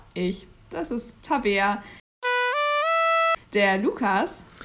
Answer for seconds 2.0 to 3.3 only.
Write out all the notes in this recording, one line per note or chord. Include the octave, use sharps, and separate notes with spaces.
B4
D5
E5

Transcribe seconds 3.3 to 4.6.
der Lukas.